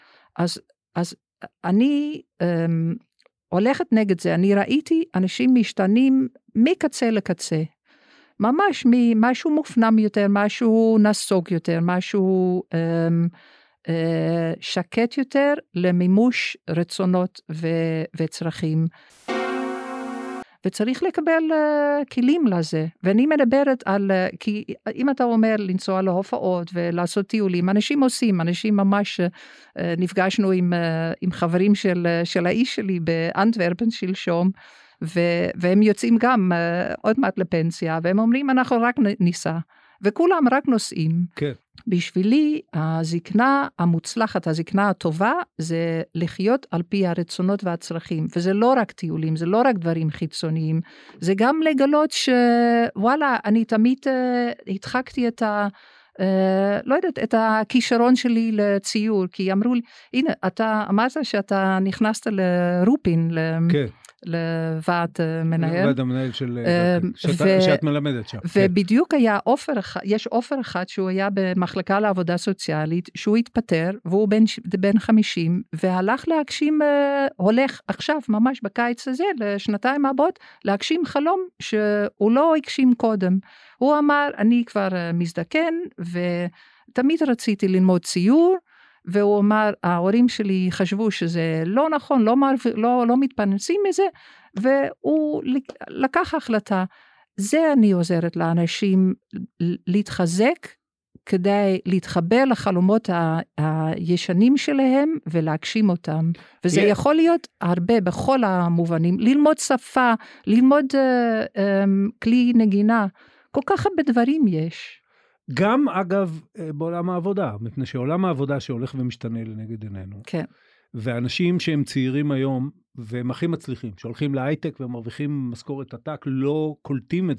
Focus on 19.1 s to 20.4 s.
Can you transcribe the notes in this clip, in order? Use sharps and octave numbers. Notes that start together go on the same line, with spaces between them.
A#3 C4 F#4